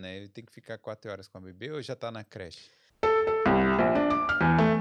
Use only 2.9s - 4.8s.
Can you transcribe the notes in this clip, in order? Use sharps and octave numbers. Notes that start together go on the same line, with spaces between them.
A4
A4
C2
A#1
D4
D6
F6
E2
A3